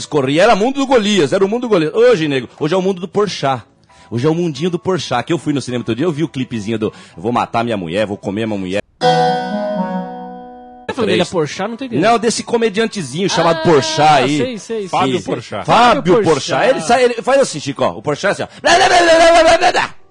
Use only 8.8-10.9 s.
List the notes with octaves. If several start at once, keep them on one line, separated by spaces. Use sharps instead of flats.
E3 B3 D#4
F#3
G#3
F#3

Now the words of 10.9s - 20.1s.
Você tá falando dele é. Porchat? Não tô entendendo. Não, desse comediantezinho chamado Ah, Porchat aí. sei, sei, Fábio sei. Porchat. Fábio Fábio Porchat. Porchat. Ele, sai, ele faz assim, Chico, ó. O Porchat é assim, ó.